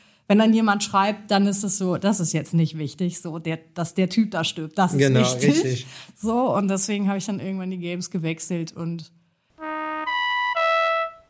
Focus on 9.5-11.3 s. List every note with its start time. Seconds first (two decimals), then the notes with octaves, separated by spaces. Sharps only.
9.60 D#4
10.07 B5
10.55 E5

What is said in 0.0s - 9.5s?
wenn dann jemand schreibt, dann ist es so, das ist jetzt nicht wichtig, so, der, dass der Typ da stirbt, das ist Genau, wichtig. richtig. So, und deswegen habe ich dann irgendwann die Games gewechselt und